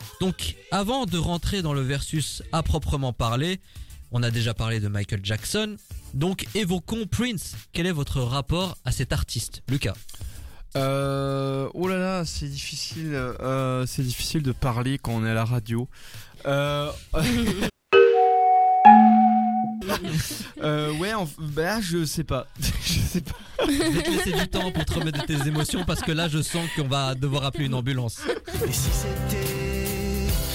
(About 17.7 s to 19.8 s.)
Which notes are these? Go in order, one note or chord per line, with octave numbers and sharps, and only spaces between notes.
G4 A#4
F#5
A3 G#5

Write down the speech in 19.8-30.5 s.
euh, ouais, en- bah, je sais pas. je sais pas. Je vais te laisser du temps pour te remettre de tes émotions parce que là je sens qu'on va devoir appeler une ambulance. Et si c'était